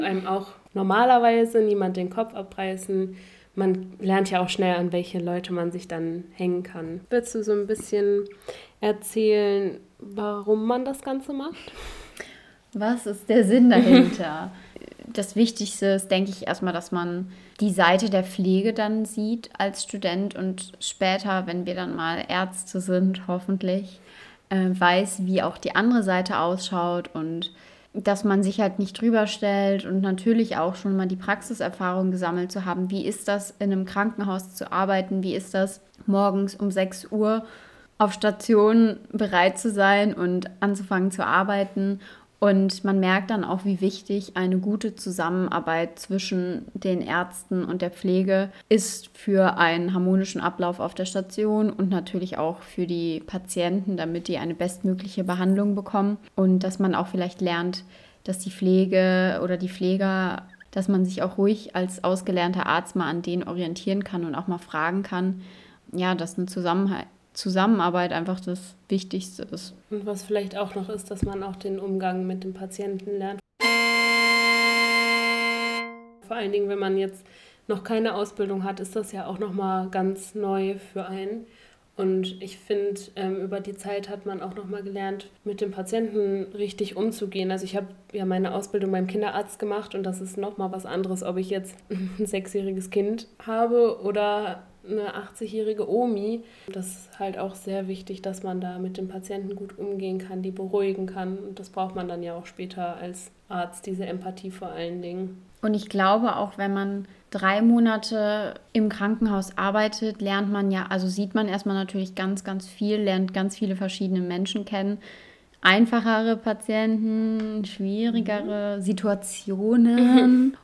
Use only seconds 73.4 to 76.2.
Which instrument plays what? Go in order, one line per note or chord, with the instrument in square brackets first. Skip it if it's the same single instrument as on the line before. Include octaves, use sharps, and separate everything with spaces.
[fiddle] A#3 C6